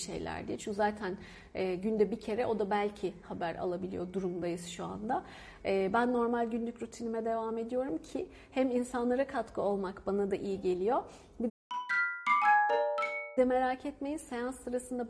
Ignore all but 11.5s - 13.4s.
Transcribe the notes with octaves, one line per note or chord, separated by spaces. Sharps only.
B5
F6 G6 B6
B5 D6 C7 C#7
G#5 E6 G#6
A#4 D5 A#5
E6 C#7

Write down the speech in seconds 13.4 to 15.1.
de merak etmeyin seans sırasında